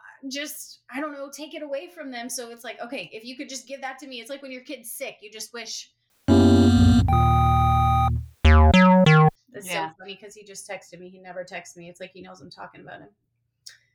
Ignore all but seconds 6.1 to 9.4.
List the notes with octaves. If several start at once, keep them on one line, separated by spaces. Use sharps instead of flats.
F#2 A#3 B3 C#4 E4 G4
B1 F2 A2
D#2 A#2 G5 D#6
D#2
F#3
D#3